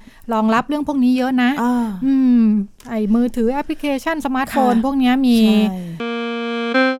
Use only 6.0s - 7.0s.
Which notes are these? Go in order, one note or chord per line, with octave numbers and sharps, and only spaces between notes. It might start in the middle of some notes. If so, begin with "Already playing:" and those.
Already playing: A#3
C4